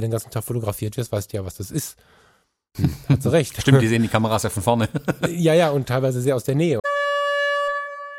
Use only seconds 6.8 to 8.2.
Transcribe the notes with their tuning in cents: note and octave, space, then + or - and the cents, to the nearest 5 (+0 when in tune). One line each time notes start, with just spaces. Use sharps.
D5 -40